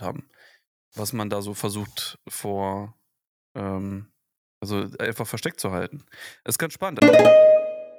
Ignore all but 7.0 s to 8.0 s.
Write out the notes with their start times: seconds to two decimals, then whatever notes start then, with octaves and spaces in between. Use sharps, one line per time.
7.02 D4
7.07 B4
7.13 D#5
7.19 G#4
7.25 D#5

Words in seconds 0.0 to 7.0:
haben. Was man da so versucht vor, ähm, also einfach versteckt zu halten. Das ist ganz spannend.